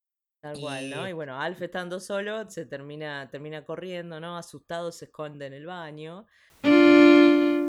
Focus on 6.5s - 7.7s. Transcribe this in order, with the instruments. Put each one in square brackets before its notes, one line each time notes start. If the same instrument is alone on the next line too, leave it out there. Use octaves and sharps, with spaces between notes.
[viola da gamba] D4 F4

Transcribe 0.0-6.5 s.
Tal cual, ¿no? Y- Y bueno, Alf estando solo se termina, termina corriendo, ¿no? Asustado se esconde en el baño